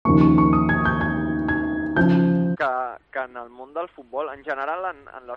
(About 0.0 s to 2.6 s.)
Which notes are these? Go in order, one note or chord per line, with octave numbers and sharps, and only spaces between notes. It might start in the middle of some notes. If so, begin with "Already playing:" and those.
D#2 C#3 F3 A#3 C#6
C#6
C#6
D#6
G#6
G6
G#6
G#6
C#3 F3 G6